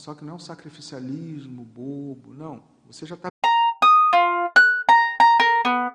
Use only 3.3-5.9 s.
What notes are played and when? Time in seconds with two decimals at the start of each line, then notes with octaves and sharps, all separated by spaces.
3.44 A#5
3.82 D#6
4.13 F4
4.56 F#6
4.89 A#5
5.20 A#5
5.40 A#4
5.65 B3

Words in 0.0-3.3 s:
só que não é um sacrificialismo bobo, não. Você já está